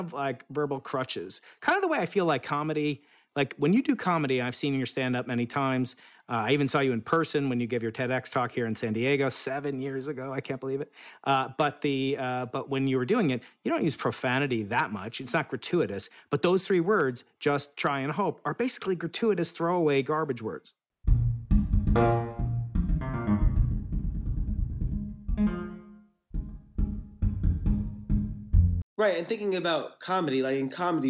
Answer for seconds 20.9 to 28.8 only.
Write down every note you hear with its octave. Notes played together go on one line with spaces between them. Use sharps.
A#2
G#2
G#2
G#2
A#2
A#2
F3
D#3
C3
A#2
G#2
C3
A#2
G#2
G#2
F2
G#2
A#2
G#3
G#3
A#2
A#2
C3
G#3
A#3
G#3
F3
G#3
G#3
G#2
F2
G#2
G#2
F2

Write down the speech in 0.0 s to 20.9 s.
of like verbal crutches, kind of the way I feel like comedy like when you do comedy, I've seen your stand up many times. Uh, I even saw you in person when you gave your TEDx talk here in San Diego seven years ago. I can't believe it. Uh, but the uh, but when you were doing it, you don't use profanity that much. It's not gratuitous. But those three words, just try and hope, are basically gratuitous throwaway garbage words.